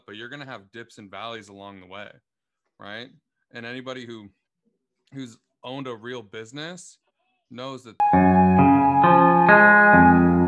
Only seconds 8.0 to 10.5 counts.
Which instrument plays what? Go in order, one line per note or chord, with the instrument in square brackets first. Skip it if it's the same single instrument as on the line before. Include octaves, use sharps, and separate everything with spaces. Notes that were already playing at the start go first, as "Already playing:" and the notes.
Already playing: [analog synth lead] G#5
[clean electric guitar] F#2
C#3
F3
G#3
F2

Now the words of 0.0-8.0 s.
but you're going to have dips and valleys along the way, right? And anybody who who's owned a real business knows that